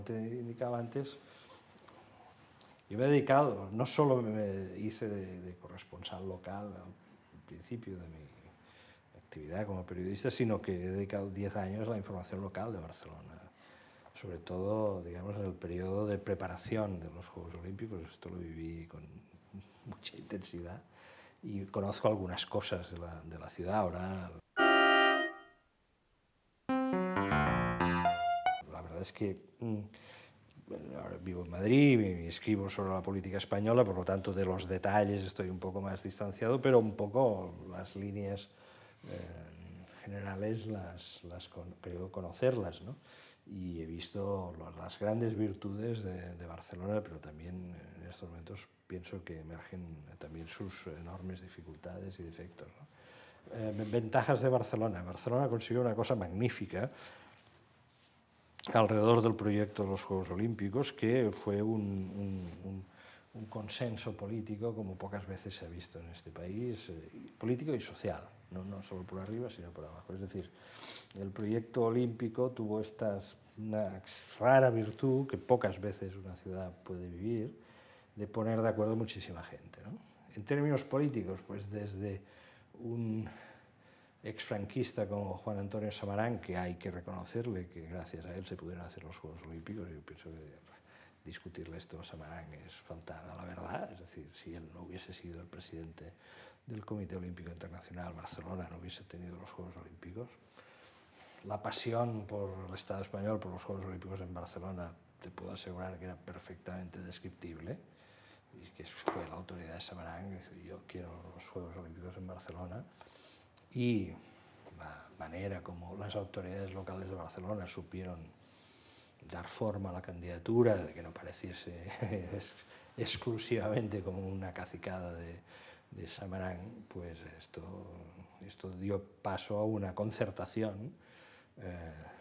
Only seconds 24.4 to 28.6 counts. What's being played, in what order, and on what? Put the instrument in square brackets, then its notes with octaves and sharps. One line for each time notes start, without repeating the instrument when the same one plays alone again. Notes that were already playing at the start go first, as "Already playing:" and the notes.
[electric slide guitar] C#4 E4 F4 [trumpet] G4 [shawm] D#5 [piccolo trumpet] F6
[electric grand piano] C4
F#3
G2
D2
A#1
F2
F5
F#5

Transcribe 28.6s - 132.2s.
la verdad es que mm, ahora vivo en Madrid y escribo sobre la política española, por lo tanto de los detalles estoy un poco más distanciado, pero un poco las líneas eh, generales las, las creo conocerlas. ¿no? Y he visto las grandes virtudes de, de, Barcelona, pero también en estos momentos pienso que emergen también sus enormes dificultades y defectos. ¿no? Eh, ventajas de Barcelona. Barcelona consiguió una cosa magnífica alrededor del proyecto de los Juegos Olímpicos, que fue un, un, un, consenso político como pocas veces se ha visto en este país, eh, político y social, no, no solo por arriba, sino por abajo. Es decir, el proyecto olímpico tuvo esta una rara virtud que pocas veces una ciudad puede vivir, de poner de acuerdo muchísima gente. ¿no? En términos políticos, pues desde un exfranquista como Juan Antonio Samarán, que hay que reconocerle que gracias a él se pudieron hacer los Juegos Olímpicos. Yo pienso que discutirle esto a Samarán es faltar a la verdad, es decir, si él no hubiese sido el presidente del Comité Olímpico Internacional, Barcelona no hubiese tenido los Juegos Olímpicos. La pasión por el Estado español, por los Juegos Olímpicos en Barcelona, te puedo asegurar que era perfectamente descriptible y que fue la autoridad de Samarán, yo quiero los Juegos Olímpicos en Barcelona, y la manera como las autoridades locales de Barcelona supieron dar forma a la candidatura, de que no pareciese exclusivamente como una cacicada de, Samarán, pues esto, esto dio paso a una concertación eh,